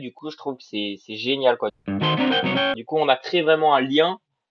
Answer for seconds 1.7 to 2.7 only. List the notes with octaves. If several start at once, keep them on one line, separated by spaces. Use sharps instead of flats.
G2
D#3 F#4 A4 C5 C6
B3 C4 D4 A#5
A#4 C5 F#5 G5
C2 F#3 B3 C#5
C#4 C#5 G5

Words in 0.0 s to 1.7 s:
Du coup, je trouve que c'est c'est génial, quoi.